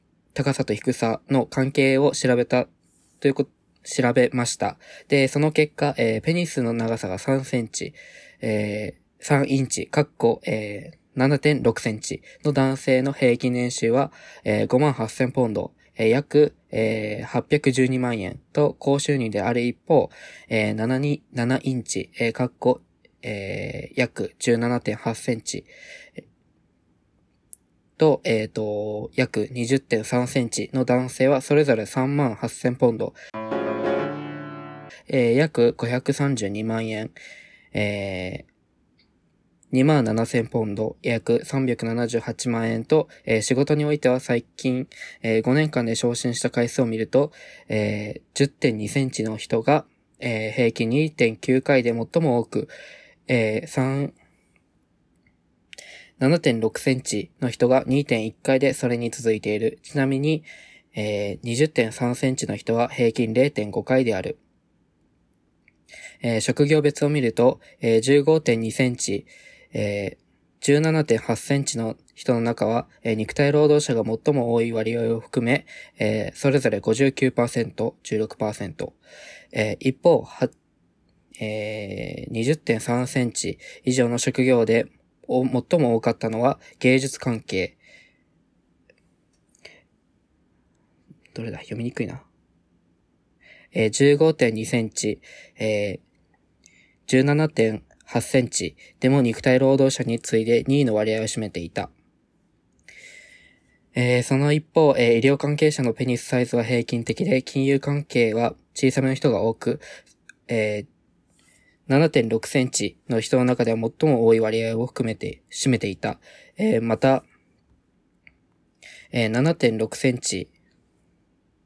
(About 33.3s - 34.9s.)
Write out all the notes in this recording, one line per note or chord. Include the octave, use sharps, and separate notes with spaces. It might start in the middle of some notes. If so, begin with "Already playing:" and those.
A2
F3 G#3 C#4 F#4
A2
F3 G#3 C#4 F#4
D3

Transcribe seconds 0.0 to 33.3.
高さと低さの関係を調べたということ、調べました。で、その結果、えーペニスの長さが3センチ、えー3インチ、かっこ、えー7.6センチの男性の平均年収は、えー5万8000ポンド、えー約、えー812万円と高収入である一方、えー7に、7インチ、えーかっこ、えー約17.8センチ、と、えっ、と、約20.3センチの男性はそれぞれ3万8000ポンド、